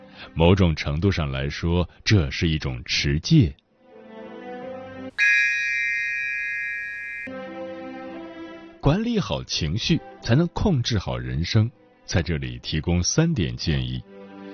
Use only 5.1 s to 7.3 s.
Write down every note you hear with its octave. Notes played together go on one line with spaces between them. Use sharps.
G#6 A#6 C7 D7 D#7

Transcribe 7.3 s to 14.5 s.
管理好情绪，才能控制好人生。在这里提供三点建议：